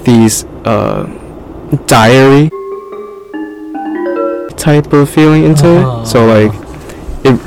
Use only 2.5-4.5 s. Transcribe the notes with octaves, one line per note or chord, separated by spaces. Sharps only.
G4
G#4
G#4
D#4
C#4
D#4
F4
C#5
A#4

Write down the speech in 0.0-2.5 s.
these uh, diary